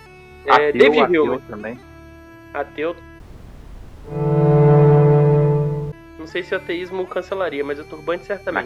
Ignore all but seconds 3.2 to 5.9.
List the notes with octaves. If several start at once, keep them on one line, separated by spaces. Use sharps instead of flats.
D3 E3